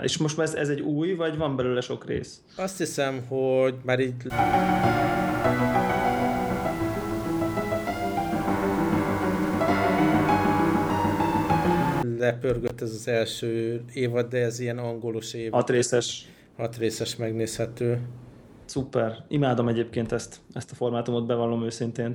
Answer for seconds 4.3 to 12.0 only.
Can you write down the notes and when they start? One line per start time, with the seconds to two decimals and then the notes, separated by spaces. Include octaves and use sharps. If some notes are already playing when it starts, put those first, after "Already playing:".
Already playing: D2 A#2 F#5
4.39 B1 G5
4.53 F#3 G5
4.69 B1 F#5
4.83 A#2 F5
4.99 B1
5.14 F#3
5.29 B1
5.44 B2 E5
5.59 B3
5.74 F#3 G5
5.89 C2 F#5
6.04 B2 F5
6.20 B3
6.35 F#3
6.50 C2
6.65 E3 E5
6.80 A2
6.96 G#3
7.11 A2
7.26 E3
7.41 A2 E5
7.57 G#3 E5
7.71 A2 E5
7.87 G2 F5
8.02 G3
8.17 E3 G5
8.33 G#1
8.47 G2
8.62 G3
8.78 E3
8.93 G#1
9.08 G2
9.23 F#3
9.38 D#3
9.53 G#1
9.61 E5
9.68 G2 F5
9.84 F#3
9.98 D#3 F#5
10.14 G#1
10.29 G2 G#5
10.45 G#1
10.59 E3
10.74 G#1
10.89 G2 A#5
11.04 G#1
11.20 E3 A5
11.35 G#1
11.50 E2 G#5
11.65 F3
11.71 A5
11.81 C#3